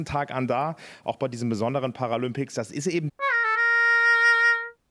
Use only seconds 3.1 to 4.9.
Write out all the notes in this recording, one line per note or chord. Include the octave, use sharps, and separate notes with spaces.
C#5
A#4
A4
A#4